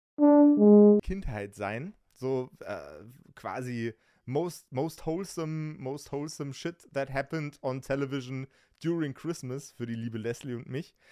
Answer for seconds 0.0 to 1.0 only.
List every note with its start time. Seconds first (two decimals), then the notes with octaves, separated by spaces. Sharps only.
0.20 D4
0.58 G#3